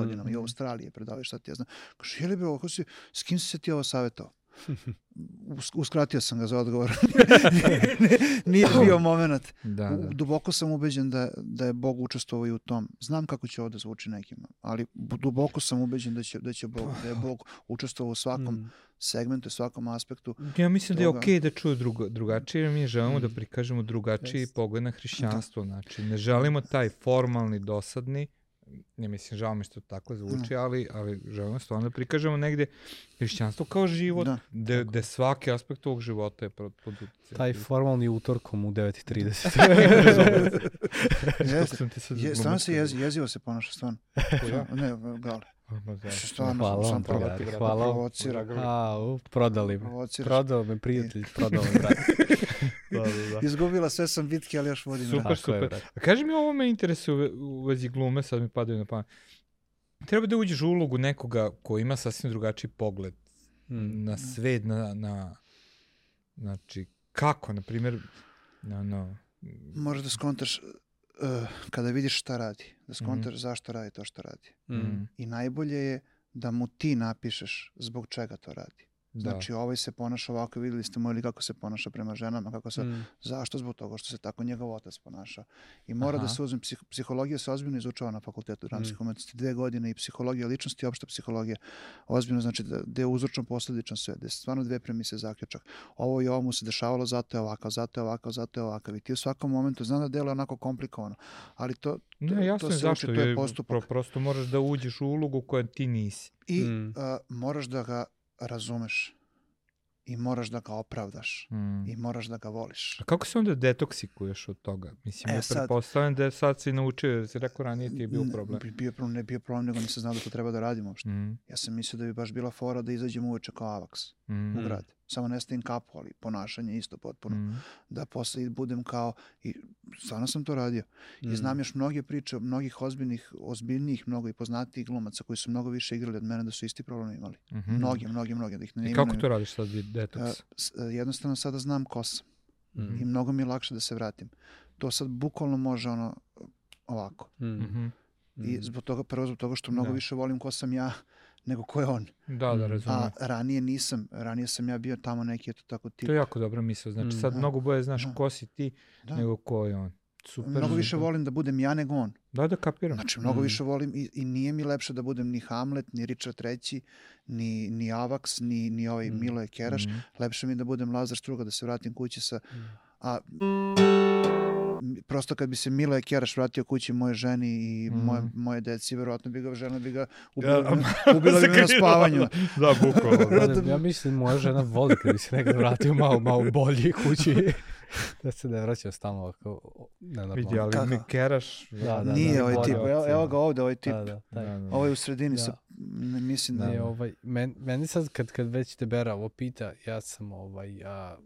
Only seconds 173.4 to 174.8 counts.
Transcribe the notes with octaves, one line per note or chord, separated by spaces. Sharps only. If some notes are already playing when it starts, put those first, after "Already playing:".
Already playing: G3
G3 F#4 A4
E2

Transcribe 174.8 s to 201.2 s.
prosto kad bi se Miloje Keraš vratio kući moje ženi i Mhm. moje, moje deci, verovatno bi ga žena bi ga Ja, ubila, ubila bi na spavanju. da, bukvalno. da. Ja mislim moja žena voli kad bi se nekad vratio malo, malo bolji kući. da se ne vraća stalno ovako nenormalno. Vidi, ali Kako? mi keraš. Da, da, Nije da, ovaj tip, evo, opcija. evo ga ovde, ovaj tip. Da, da. Da, da. Ovo je u sredini, Da. sa, ne, mislim da... Ne, ovaj, men, meni sad kad, kad već Debera ovo pita, ja sam ovaj, a,